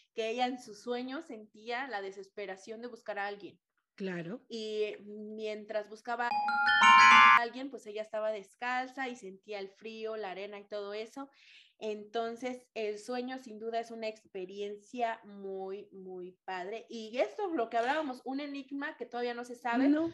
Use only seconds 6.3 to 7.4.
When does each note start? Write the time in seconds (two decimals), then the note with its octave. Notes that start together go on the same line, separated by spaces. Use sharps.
6.31 G#5
6.48 F6
6.66 F#6 A6 G7
6.81 A#5 C6 E6 C#7 D7 F7
6.98 F#6 G#6 B6 D7 D#7 F#7
7.10 A5 D6 C7 F7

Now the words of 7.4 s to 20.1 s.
a alguien, pues ella estaba descalza y sentía el frío, la arena y todo eso. Entonces, el sueño sin duda es una experiencia muy, muy padre. Y esto es lo que hablábamos, un enigma que todavía no se sabe,